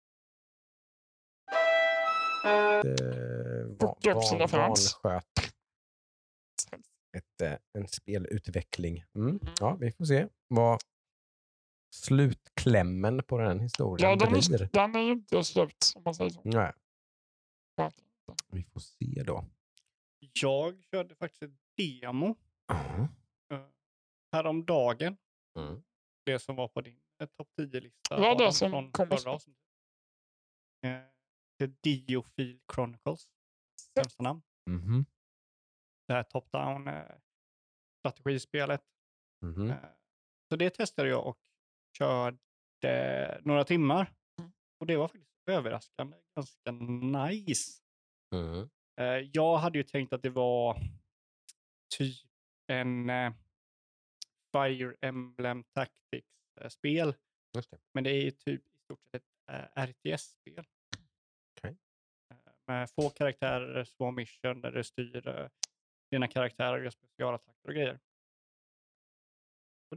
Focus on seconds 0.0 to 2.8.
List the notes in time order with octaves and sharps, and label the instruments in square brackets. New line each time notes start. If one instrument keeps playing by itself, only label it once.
[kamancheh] E5 G5
E6
G#3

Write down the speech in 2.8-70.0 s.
eh, van, fans. vansköta ett, eh, en spelutveckling. Mm. Ja, vi får se vad slutklämmen på den historien Ja, den, blir. är, den är ju inte slut, om man säger så. Nej, vi får se då. Jag körde faktiskt ett demo Ja. uh, häromdagen. Mm. Det som var på din eh, topp 10-lista. Ja, det som kommer förra avsnittet. Eh, The Diophile Chronicles. Sämsta namn. Mhm. Det här top-down eh, strategispelet. Eh, Så det testade jag och körde några timmar. Mm. Och det var faktiskt överraskande ganska nice. Mm. Jag hade ju tänkt att det var typ en Fire Emblem Tactics-spel. Men det är ju typ i stort sett ett RTS-spel. Eh, Med få karaktärer, små mission där du styr dina karaktärer och specialattacker och grejer. Och